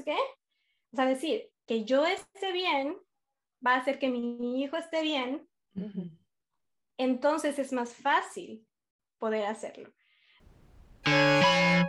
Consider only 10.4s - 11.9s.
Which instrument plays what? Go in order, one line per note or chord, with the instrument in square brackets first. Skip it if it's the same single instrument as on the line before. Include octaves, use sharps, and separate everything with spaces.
[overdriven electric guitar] D3 [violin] C#5 G#5
[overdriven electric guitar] F3 B5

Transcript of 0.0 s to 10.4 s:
qué, o sea, decir que yo esté bien va a hacer que mi hijo esté bien, entonces es más fácil poder hacerlo.